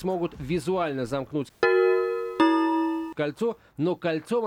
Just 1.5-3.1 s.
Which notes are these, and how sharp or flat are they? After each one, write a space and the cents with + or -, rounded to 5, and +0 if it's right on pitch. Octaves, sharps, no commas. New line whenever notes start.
F#4 +0 A#4 +0
E4 -20 A#5 +40